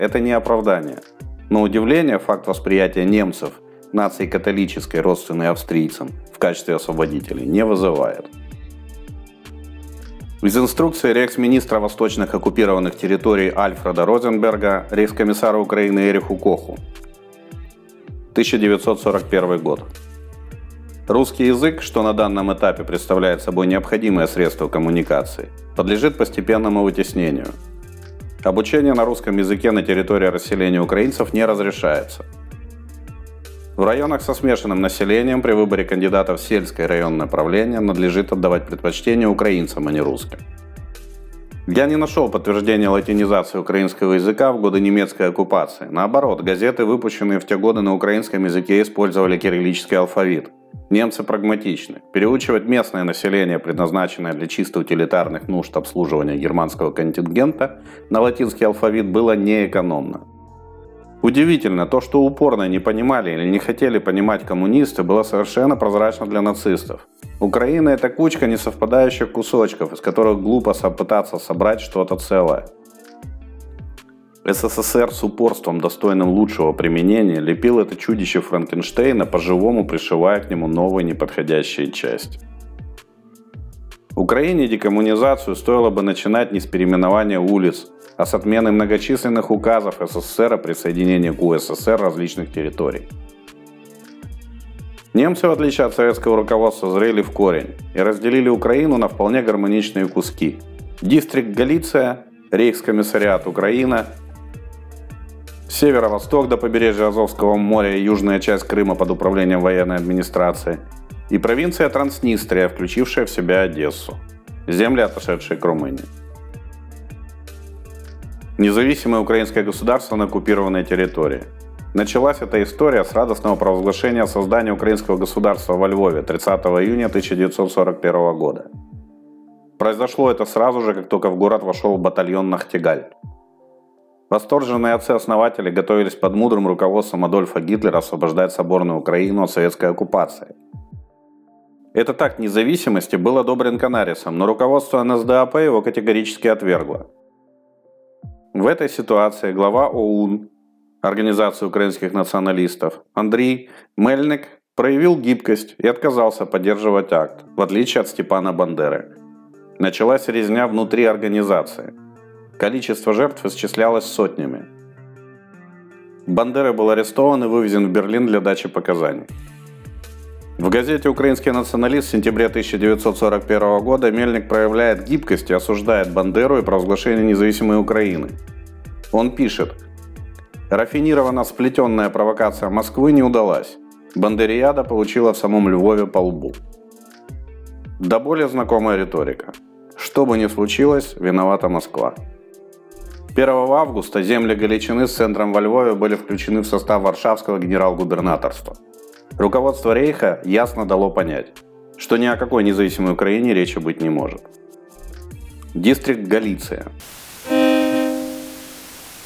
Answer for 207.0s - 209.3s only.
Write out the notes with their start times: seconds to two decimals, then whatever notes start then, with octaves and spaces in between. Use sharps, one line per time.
207.48 C4 D#4